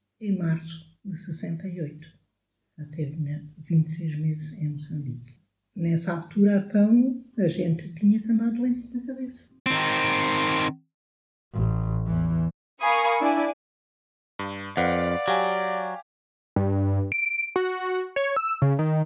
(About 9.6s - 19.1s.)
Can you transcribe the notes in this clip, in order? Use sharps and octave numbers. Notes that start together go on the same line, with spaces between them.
D#3 C4
A1
E2 E3
A#4 F5 G#5 B5 C#6 D#6
D4 E4 D5 G#5
G2
F2 B4 D5 F5 F#5
F#3 G4 F5 G#5
G2
D7
F#4
C#5
E6
C#3
D#3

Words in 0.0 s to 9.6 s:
em março de 68. Já teve 26 meses em Moçambique. Nessa altura, então, a gente tinha que andar de lenço na cabeça.